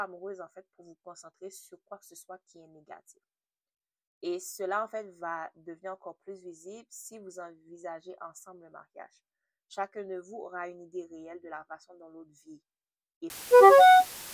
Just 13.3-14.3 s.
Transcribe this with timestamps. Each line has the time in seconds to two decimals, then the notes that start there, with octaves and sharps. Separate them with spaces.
13.53 B4
13.62 G4
13.70 C#5
13.79 F#5